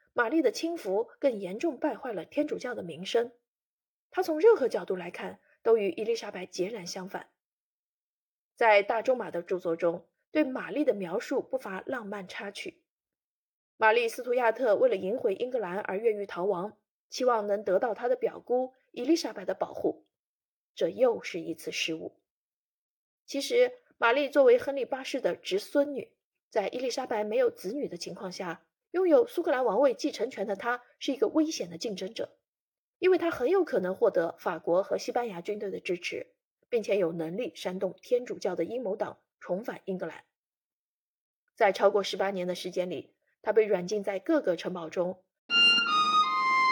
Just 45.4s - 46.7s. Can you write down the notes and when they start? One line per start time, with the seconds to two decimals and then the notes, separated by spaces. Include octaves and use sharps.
45.52 F6
45.90 D#6
46.29 C6